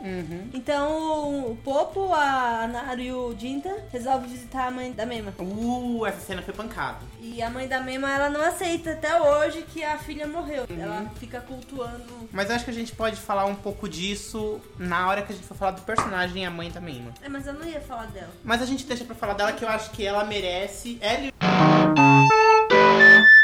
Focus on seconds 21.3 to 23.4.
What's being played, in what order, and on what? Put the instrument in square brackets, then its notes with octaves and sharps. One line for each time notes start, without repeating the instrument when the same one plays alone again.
[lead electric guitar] D#2 F#3
[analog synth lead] D#3
[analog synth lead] C#3 [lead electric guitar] A5
[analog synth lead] A4
[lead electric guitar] A3 G4 [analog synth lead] B4
[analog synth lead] A6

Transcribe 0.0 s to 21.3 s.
Uhum. Então o Popo, a Naru e o Jinta resolvem visitar a mãe da Mema. Uh, essa cena foi pancada. E a mãe da Mema, ela não aceita até hoje que a filha morreu. Ela fica cultuando. Mas eu acho que a gente pode falar um pouco disso na hora que a gente for falar do personagem, a mãe da Meima. É, mas eu não ia falar dela. Mas a gente deixa pra falar dela que eu acho que ela merece, ela e